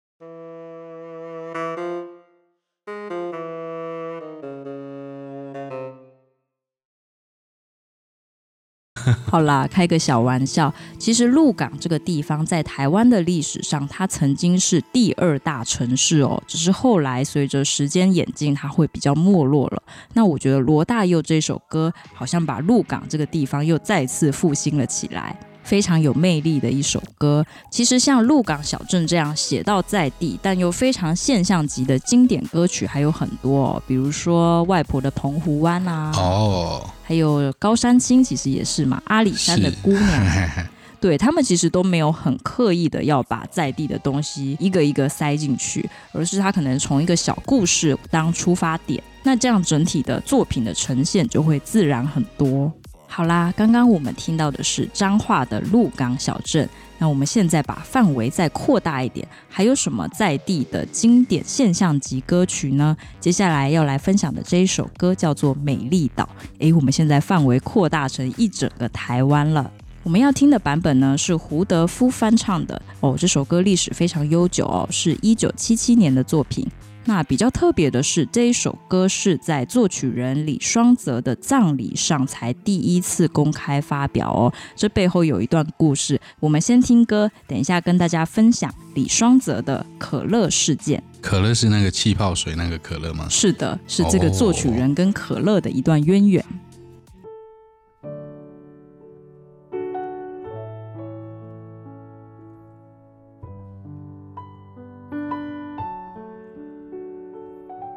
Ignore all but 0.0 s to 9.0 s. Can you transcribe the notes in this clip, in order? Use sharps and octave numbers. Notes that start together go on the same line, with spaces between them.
E3
E3
F3
G#3
F3
E3
D#3
C#3
C#3
C#3
C3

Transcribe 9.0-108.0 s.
好啦，开个小玩笑。其实鹿港这个地方在台湾的历史上，它曾经是第二大城市哦，只是后来随着时间演进，它会比较没落了。那我觉得罗大佑这首歌好像把鹿港这个地方又再次复复兴了起来，非常有魅力的一首歌。其实像《鹿港小镇》这样写到在地，但又非常现象级的经典歌曲还有很多哦，比如说《外婆的澎湖湾》啊，哦，还有《高山青》，其实也是嘛，《阿里山的姑娘》。对，他们其实都没有很刻意的要把在地的东西一个一个塞进去，而是他可能从一个小故事当出发点，那这样整体的作品的呈现就会自然很多。好啦，刚刚我们听到的是彰化的鹿港小镇，那我们现在把范围再扩大一点，还有什么在地的经典现象级歌曲呢？接下来要来分享的这一首歌叫做《美丽岛》。诶，我们现在范围扩大成一整个台湾了。我们要听的版本呢是胡德夫翻唱的哦，这首歌历史非常悠久哦，是一九七七年的作品。那比较特别的是，这一首歌是在作曲人李双泽的葬礼上才第一次公开发表哦。这背后有一段故事，我们先听歌，等一下跟大家分享李双泽的可乐事件。可乐是那个气泡水那个可乐吗？是的，是这个作曲人跟可乐的一段渊源。